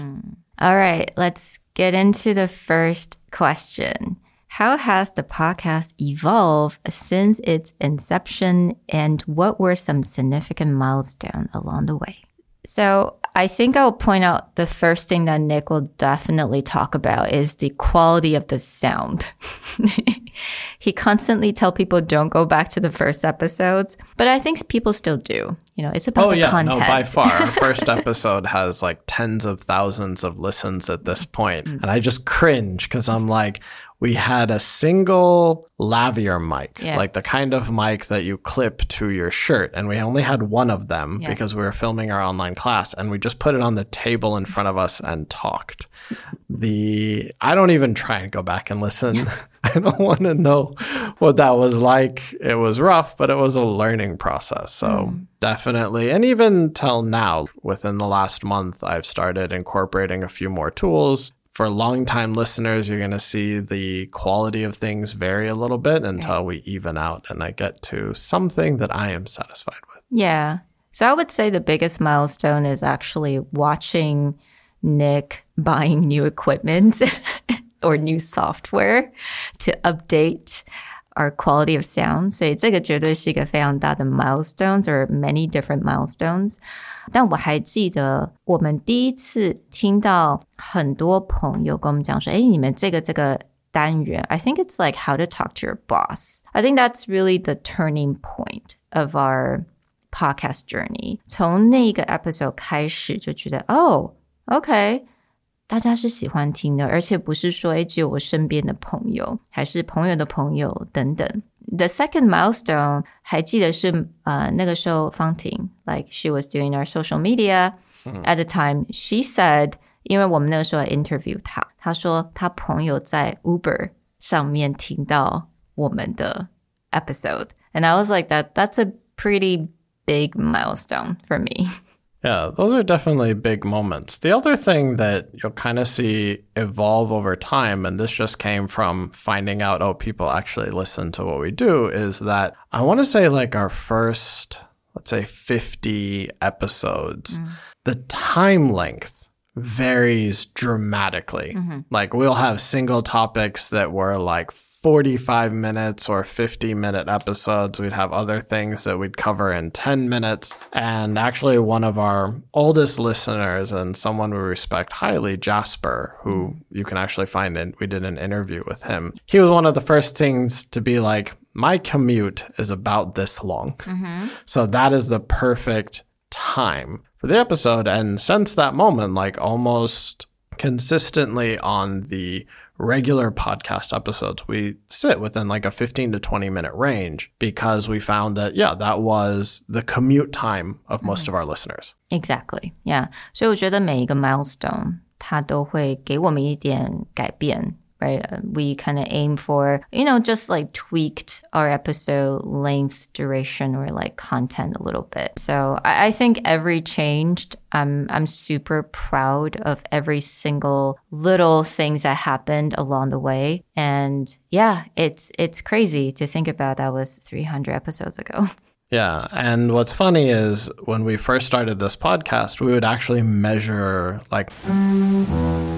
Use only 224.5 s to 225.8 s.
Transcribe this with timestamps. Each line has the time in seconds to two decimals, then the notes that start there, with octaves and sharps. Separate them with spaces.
224.64 G3
225.28 E2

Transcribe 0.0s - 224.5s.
Mm. All right, let's get into the first question. How has the podcast evolved since its inception and what were some significant milestones along the way? So I think I'll point out the first thing that Nick will definitely talk about is the quality of the sound. he constantly tell people don't go back to the first episodes, but I think people still do. You know, it's about oh, the yeah, content. No, by far. Our first episode has like tens of thousands of listens at this point. Mm-hmm. And I just cringe because I'm like, we had a single lavalier mic, yeah. like the kind of mic that you clip to your shirt. And we only had one of them yeah. because we were filming our online class and we just put it on the table in front of us and talked. The, I don't even try and go back and listen. I don't want to know what that was like. It was rough, but it was a learning process. So mm. definitely. And even till now, within the last month, I've started incorporating a few more tools for long-time listeners, you're going to see the quality of things vary a little bit until okay. we even out and I get to something that I am satisfied with. Yeah. So I would say the biggest milestone is actually watching Nick buying new equipment or new software to update our quality of sound. 所以这个绝对是一个非常大的 milestones or many different milestones. 但我还记得我们第一次听到很多朋友跟我们讲说：“哎，你们这个这个 单元，I think it's like how to talk to your boss. I think that's really the turning point of our podcast journey. 从那个 episode 开始就觉得，哦，OK。” 大家是喜欢听的，而且不是说诶只有我身边的朋友，还是朋友的朋友等等。The second milestone 还记得是呃那个时候方婷，like she was doing our social media at the time. She said，因为我们那个时候 interview 她，她说她朋友在 Uber 上面听到我们的 episode，and I was like that that's a pretty big milestone for me. Yeah, those are definitely big moments. The other thing that you'll kind of see evolve over time, and this just came from finding out, oh, people actually listen to what we do, is that I want to say like our first, let's say 50 episodes, mm. the time length varies dramatically. Mm-hmm. Like we'll have single topics that were like 45 minutes or 50 minute episodes. We'd have other things that we'd cover in 10 minutes. And actually, one of our oldest listeners and someone we respect highly, Jasper, who mm-hmm. you can actually find in, we did an interview with him. He was one of the first things to be like, my commute is about this long. Mm-hmm. So that is the perfect time for the episode. And since that moment, like almost consistently on the regular podcast episodes, we sit within like a 15 to 20 minute range because we found that, yeah, that was the commute time of most of our listeners. Exactly, yeah. 所以我觉得每一个 milestone 它都会给我们一点改变。Right, Uh, we kind of aim for, you know, just like tweaked our episode length, duration, or like content a little bit. So I, I think every changed. I'm I'm super proud of every single little things that happened along the way. And yeah, it's it's crazy to think about that was 300 episodes ago. Yeah. And what's funny is when we first started this podcast, we would actually measure like